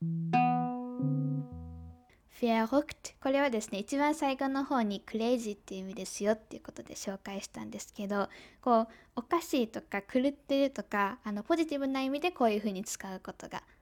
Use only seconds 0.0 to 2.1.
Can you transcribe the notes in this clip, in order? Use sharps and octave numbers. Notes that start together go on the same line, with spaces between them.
E3
B3
D3 C4
E2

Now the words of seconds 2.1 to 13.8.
verrückt これはですね、一番最後の方に crazy っていう意味ですよっていうことで紹介したんですけど、こう、おかしいとか狂ってるとか、あの、ポジティブな意味でこういう風に使うことが